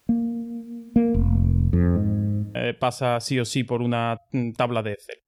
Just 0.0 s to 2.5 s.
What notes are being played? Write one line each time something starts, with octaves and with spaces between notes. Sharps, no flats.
A#3
A#3
F1
F2
G#2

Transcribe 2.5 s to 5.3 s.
pasa sí o sí por una mm, tabla de Excel?